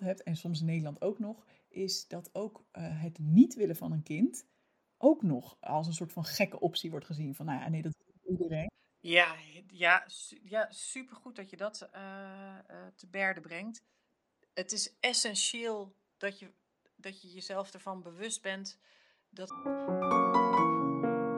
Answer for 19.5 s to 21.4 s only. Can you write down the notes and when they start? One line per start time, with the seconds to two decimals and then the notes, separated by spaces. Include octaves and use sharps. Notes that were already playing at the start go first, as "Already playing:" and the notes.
Already playing: D6
19.66 C#4
19.88 F#3
20.02 D6
20.11 A#3 C#6
20.34 A#3 B5
20.53 B5
20.57 E3 C#6
20.80 C#3
21.03 A#3